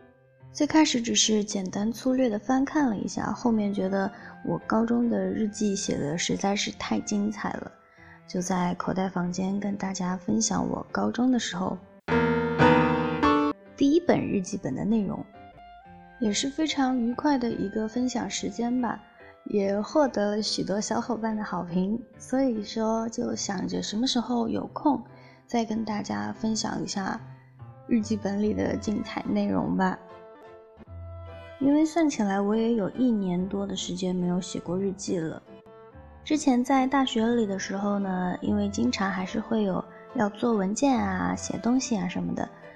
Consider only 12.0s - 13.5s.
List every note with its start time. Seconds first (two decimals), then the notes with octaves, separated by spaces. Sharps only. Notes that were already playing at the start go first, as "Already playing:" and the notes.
12.08 E2 A#3
12.59 E2 D#3 A#3 B4 A5 A#5
13.23 D4 A4 C#6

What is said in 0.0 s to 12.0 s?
最开始只是简单粗略的翻看了一下，后面觉得我高中的日记写的实在是太精彩了，就在口袋房间跟大家分享我高中的时候。